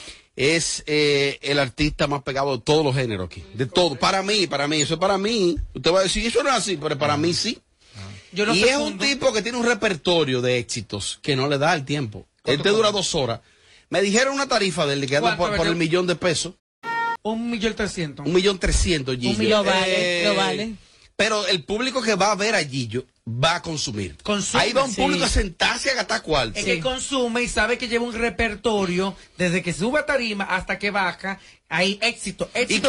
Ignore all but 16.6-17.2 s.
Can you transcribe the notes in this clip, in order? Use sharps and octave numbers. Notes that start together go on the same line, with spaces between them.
A#4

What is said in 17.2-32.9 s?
Un millón trescientos. Un millón trescientos, Gillo. millón. Lo vale, Eh, lo vale. Pero el público que va a ver a Gillo va a consumir. Consume, Ahí va un sí. público a sentarse a gastar cuarto. Es que consume y sabe que lleva un repertorio desde que sube a tarima hasta que baja. Hay éxito, Y éxito.